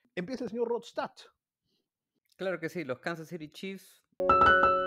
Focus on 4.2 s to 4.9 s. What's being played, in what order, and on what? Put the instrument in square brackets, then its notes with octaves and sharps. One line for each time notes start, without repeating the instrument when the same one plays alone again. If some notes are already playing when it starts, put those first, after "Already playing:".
Already playing: [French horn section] F#3 C#4 F#4 C#5
[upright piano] E6
E6
F#6
E6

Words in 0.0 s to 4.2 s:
Empieza el señor Rodstad. Claro que sí, los Kansas City Chiefs